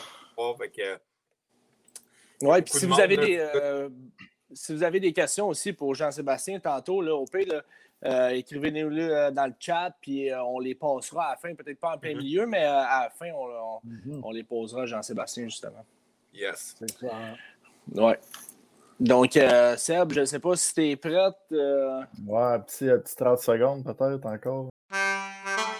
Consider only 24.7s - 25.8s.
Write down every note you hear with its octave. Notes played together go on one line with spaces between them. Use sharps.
G3
G3
A3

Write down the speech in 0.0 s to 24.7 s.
Oh, fait que, Ouais, puis si de vous, monde, avez là. des, euh, si vous avez des questions aussi pour Jean-Sébastien tantôt, là, au euh, écrivez-nous là, dans le chat, puis euh, on les passera à la fin, peut-être pas en plein Mhm. milieu, mais euh, à la fin, on, on- Mhm. on les posera à Jean-Sébastien, justement. yes. C'est clair. Ouais. Donc, euh, Seb, je ne sais pas si tu es prête. euh, Ouais, un petit, un petit 30 secondes peut-être encore.